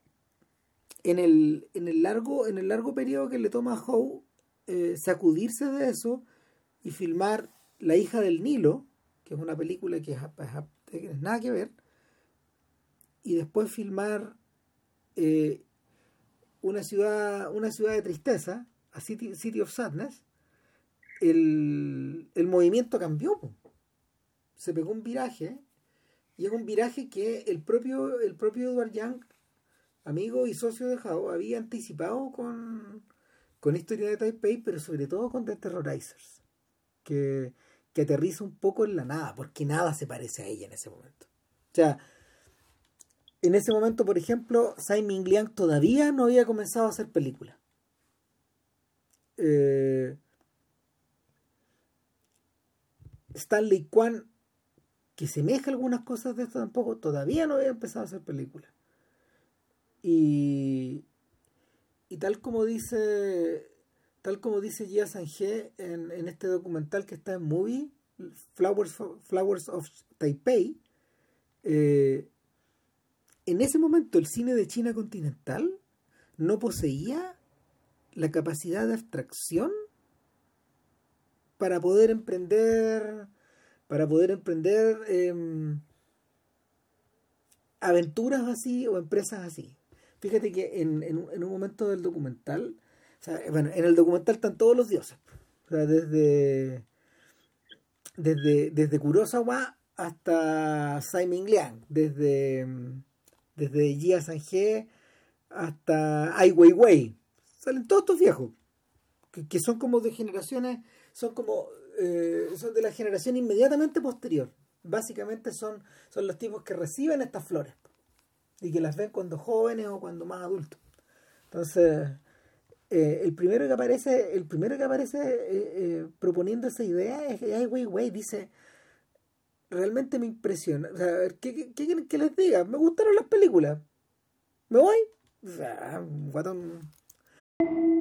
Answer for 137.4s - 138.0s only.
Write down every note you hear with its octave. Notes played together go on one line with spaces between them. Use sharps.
E4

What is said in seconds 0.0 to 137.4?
en el, en el, largo, en el largo periodo que le toma a Howe eh, sacudirse de eso y filmar La hija del Nilo, que es una película que es, nada que ver, y después filmar eh, una ciudad una ciudad de tristeza, a City, City of Sadness, el, movimiento cambió. Se pegó un viraje, y es un viraje que el propio, el propio Edward Young, amigo y socio de Jao, había anticipado con, con Historia de Taipei, pero sobre todo con The Terrorizers. Que que aterriza un poco en la nada, porque nada se parece a ella en ese momento. O sea, en ese momento, por ejemplo, Simon Liang todavía no había comenzado a hacer películas. Eh, Stanley Kwan, que semeja algunas cosas de esto tampoco, todavía no había empezado a hacer películas. Y, y tal como dice tal como dice Jia Sange en, en este documental que está en Movie, Flowers, Flowers of Taipei, eh, en ese momento el cine de China continental no poseía la capacidad de abstracción para poder emprender para poder emprender em, aventuras así o empresas así. Fíjate que en, en, un momento del documental, bueno, en el documental están todos los dioses. O sea, desde, desde, desde Kurosawa hasta Simon Liang, desde, desde Jia Sange hasta Ai Weiwei. Salen todos estos viejos, que, que son como de generaciones, son como eh, son de la generación inmediatamente posterior. Básicamente son, son los tipos que reciben estas flores y que las ven cuando jóvenes o cuando más adultos. Entonces, eh, el primero que aparece, el primero que aparece eh, proponiendo esa idea es que, ay, güey, güey, dice, realmente me impresiona. O sea, ¿qué, quieren que les diga? Me gustaron las películas. ¿Me voy? Guatón,